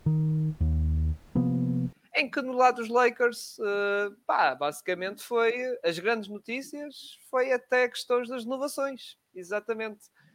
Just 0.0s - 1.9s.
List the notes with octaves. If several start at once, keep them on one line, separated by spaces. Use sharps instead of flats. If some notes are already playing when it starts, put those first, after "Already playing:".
D#3
D#2
C3 F3 A#3 B3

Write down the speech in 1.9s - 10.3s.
em que no lado dos Lakers, uh, pá, basicamente foi as grandes notícias, foi até questões das renovações, exatamente.